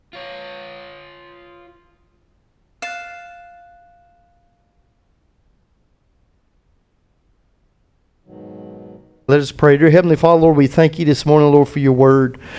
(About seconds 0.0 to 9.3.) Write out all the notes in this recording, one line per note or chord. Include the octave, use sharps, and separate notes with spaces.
F4 C#5
F5 F#6 A6 E7
G#2 B2 D#3 F#3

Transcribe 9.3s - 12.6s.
Let us pray. Dear Heavenly Father, Lord, we thank you this morning, Lord, for your word.